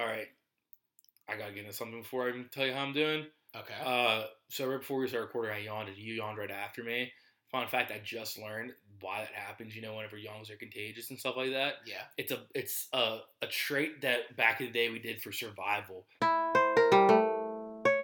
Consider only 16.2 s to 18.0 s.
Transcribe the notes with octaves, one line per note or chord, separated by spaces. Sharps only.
E4
C5
A#4
G3
A3
C#5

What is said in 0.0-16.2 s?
All right. I gotta get into something before I even tell you how I'm doing. Okay. Uh, so right before we started recording, I yawned. and You yawned right after me. Fun fact: I just learned why that happens. You know, whenever yawns are contagious and stuff like that. yeah. It's a it's a, a trait that back in the day we did for survival,